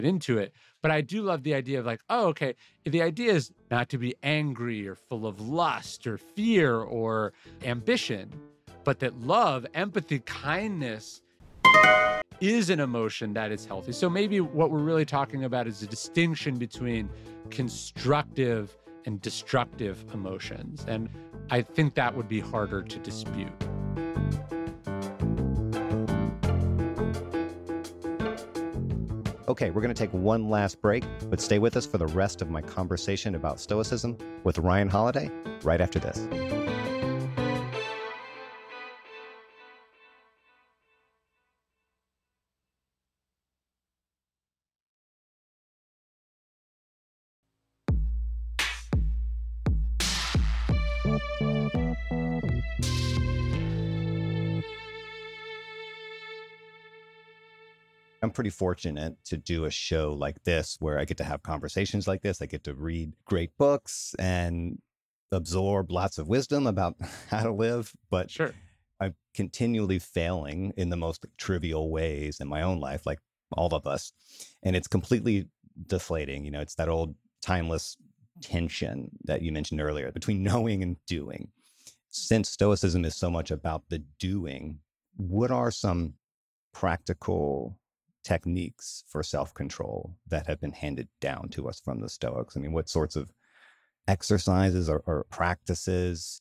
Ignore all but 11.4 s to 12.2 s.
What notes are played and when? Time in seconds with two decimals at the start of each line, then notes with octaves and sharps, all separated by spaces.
11.65 C6
11.74 D#5
11.83 F#5